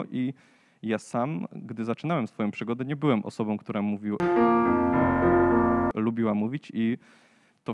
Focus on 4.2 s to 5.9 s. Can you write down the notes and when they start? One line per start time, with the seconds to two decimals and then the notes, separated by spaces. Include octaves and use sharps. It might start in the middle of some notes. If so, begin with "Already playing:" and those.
Already playing: F3
4.36 A#3
4.65 F2
4.93 F1
5.22 F3
5.51 A#3